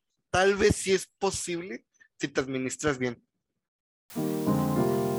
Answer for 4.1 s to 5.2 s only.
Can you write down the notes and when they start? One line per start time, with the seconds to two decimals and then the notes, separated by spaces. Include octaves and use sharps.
4.15 D#3 G3 A#3
4.46 F2 D3 G#3 C4
4.76 C3 G3 A#3 F4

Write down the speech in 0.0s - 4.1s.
tal vez sí es posible si te administras bien.